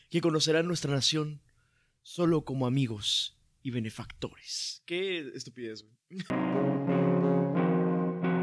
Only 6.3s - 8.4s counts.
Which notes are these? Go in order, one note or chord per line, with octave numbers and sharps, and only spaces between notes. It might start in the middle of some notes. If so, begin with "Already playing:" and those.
Already playing: C3 F#3 C4 D#4
C#3
C#3 F3 C4 F#4
C#3
D#3 F3 C4 F#4
C3 F3 C4 F#4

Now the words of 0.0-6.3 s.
que conocerán nuestra nación solo como amigos y benefactores. Qué estupidez, güey.